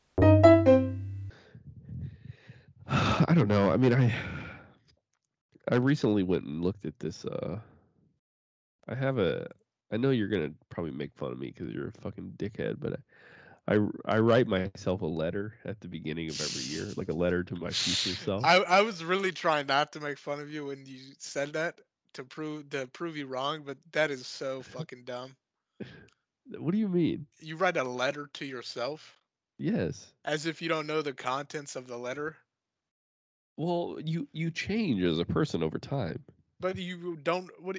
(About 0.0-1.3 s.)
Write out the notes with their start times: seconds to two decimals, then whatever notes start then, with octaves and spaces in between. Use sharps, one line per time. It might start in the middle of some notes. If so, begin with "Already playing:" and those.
0.18 F#2
0.22 G2 D#4 D#5
0.43 E4 E5
0.66 C4 C5